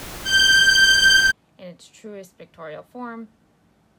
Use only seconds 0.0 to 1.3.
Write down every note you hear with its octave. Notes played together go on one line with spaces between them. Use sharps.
G6